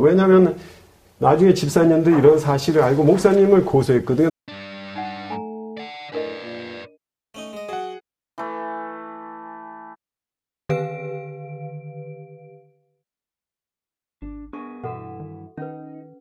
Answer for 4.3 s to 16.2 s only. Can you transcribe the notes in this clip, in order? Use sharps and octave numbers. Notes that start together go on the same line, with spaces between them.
G2 D4
D#4 F#5
A3 G#5 A#5
D5 F#5
A2 D4 A#4 B4 D5 D#5
A#2
A3 C#4 D#4
G#3 D#5
F#3 G#4 F#5
E3 A3
D3 D#3 G4 B4 F5 D7
G#1 D4
B3 D4 G#4 A#4 C#6
G2 B2 E3 E4 F#4 A4 F#5
D#3
D#3 C#4 D#4 B4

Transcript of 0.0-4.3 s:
왜냐면 나중에 집사님도 이런 사실을 알고 목사님을 고소했거든요.